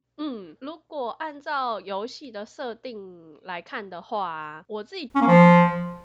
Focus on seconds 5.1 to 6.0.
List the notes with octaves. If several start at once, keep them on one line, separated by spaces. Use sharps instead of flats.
C#4
A#3
F3